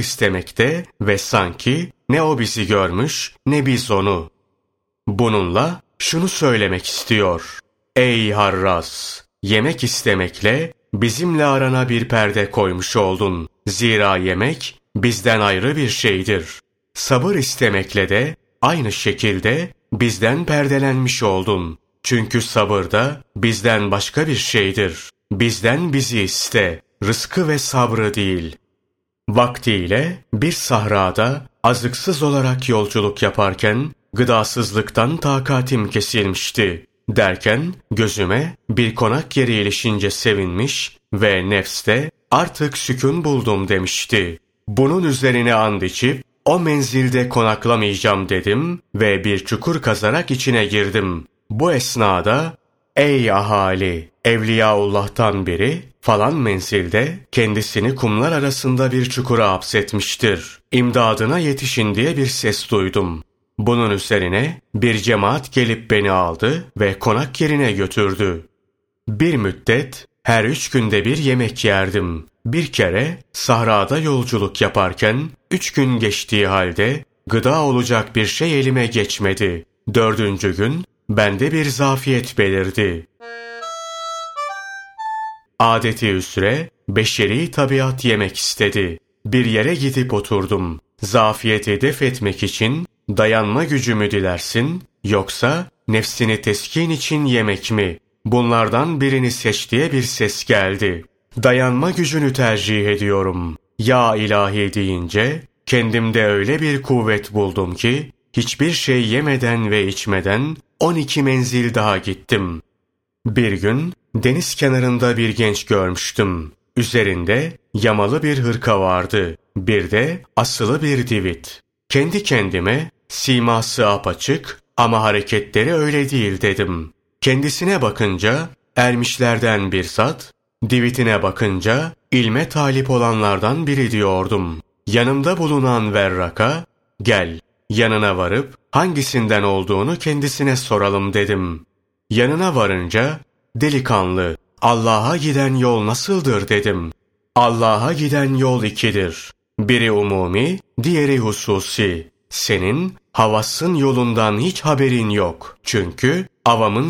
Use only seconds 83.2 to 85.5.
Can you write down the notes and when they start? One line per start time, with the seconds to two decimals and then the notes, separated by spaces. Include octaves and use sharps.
83.21 A#3
83.61 E5
84.37 D5
84.50 G5
84.99 A5